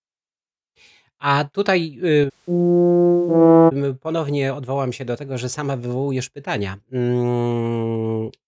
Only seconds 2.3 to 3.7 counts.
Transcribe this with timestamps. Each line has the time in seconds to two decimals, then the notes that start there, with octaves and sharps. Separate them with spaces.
2.49 F3
3.30 E3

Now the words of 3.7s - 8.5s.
ponownie odwołam się do tego, że sama wywołujesz pytania. Mm,